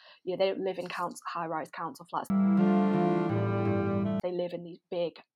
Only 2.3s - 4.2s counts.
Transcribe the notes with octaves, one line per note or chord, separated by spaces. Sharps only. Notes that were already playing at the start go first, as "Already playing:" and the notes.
Already playing: A2 E3 G3 A#3 E4
D3 F3 A3 D4 F4
E3
E2 A2 D3 G3
G2
D3 A3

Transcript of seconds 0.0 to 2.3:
you know, they don't live in council, high rise council flats.